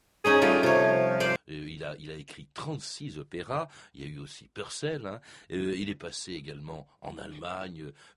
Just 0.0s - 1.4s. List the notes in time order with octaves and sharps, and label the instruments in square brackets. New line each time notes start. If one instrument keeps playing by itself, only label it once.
[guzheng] C#4 D#4 C#5 [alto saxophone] G#4
[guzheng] G3 A3 [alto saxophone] F4
[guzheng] C3 C#5 [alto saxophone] F3
[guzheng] C5 D5 F5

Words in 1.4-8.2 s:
Euh, il, a, écrit 36 opéras, il y a eu aussi Purcell, hein. il est passé également en Allemagne,